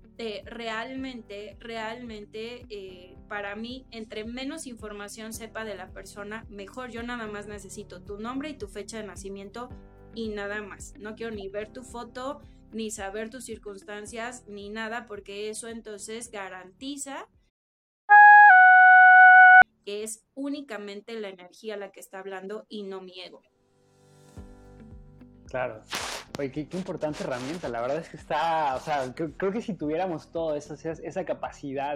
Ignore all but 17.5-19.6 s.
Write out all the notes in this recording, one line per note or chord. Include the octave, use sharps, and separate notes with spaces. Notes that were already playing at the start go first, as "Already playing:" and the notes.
G#5
F#5